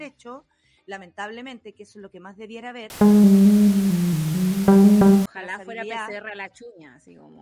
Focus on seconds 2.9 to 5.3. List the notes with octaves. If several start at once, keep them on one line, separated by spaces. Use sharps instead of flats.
G#3
G3
G#3
G3
F3
D#3
F#3
G3
G3
G#3
G3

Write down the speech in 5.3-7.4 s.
Ojalá fuera PCR a la chuña, así como.